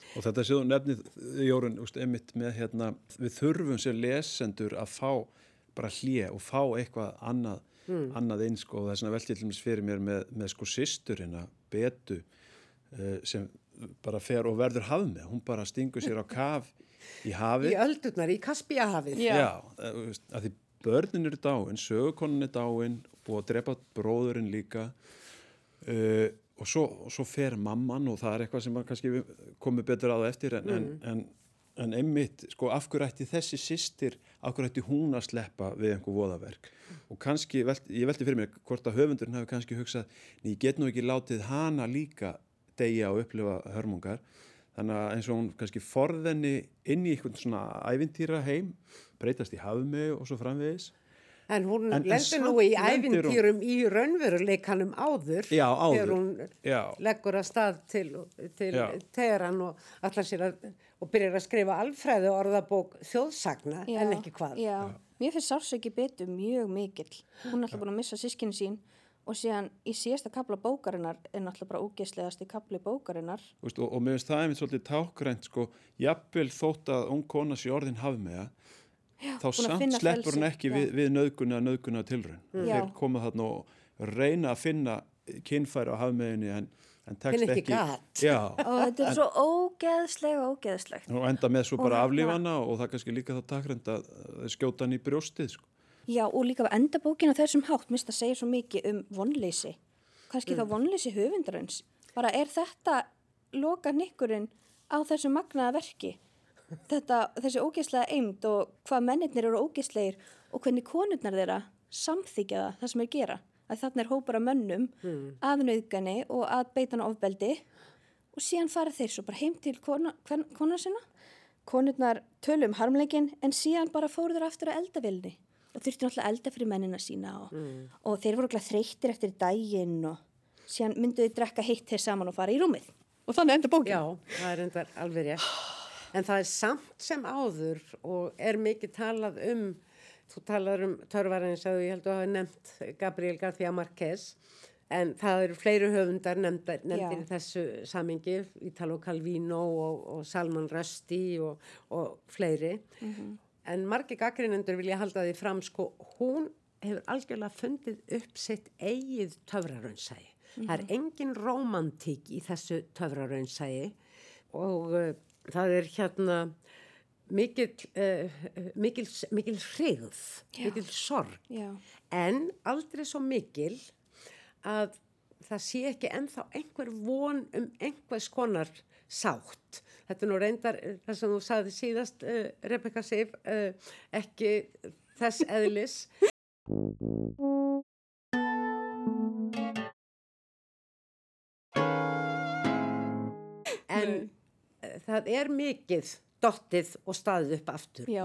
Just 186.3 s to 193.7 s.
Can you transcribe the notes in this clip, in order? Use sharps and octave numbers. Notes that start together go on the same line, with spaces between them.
G#1
A1
C#4
B3 A4 A6
A3
A#3 C#4
A2 G3
D#3 C#4 G#4 A4 B4 C#5 F5
A2 G#3 C4 E4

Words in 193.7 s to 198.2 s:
en það er mikið dottið og staðið upp aftur Já.